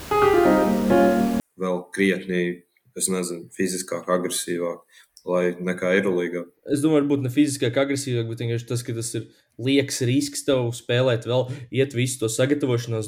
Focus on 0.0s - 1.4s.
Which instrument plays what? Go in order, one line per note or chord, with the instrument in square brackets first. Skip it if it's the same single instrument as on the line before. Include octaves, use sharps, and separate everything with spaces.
[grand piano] G#4
G4
F4
[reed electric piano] G3 [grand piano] C4 D#4
[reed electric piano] A#3
[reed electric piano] G3 [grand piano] C#4 F4
[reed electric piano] A#3